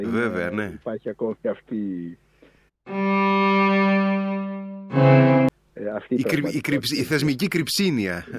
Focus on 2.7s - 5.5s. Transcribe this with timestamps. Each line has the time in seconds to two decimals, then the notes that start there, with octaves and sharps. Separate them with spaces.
2.91 G3
4.92 C#3 E3 C4